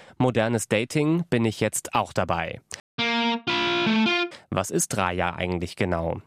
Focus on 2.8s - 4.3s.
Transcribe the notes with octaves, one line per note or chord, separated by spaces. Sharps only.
A#3
F4 B5
A3
F4